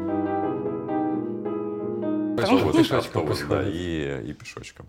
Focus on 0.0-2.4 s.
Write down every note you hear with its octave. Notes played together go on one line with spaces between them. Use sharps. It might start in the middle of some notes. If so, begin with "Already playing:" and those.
Already playing: G2 G3 E4
D#4 G4
D#4 G4
C#2 B2 G3 E4 G#4
E4 G#4
D#4 G4
A#2 G#3
E4 G#4
A#2 G#3
D#4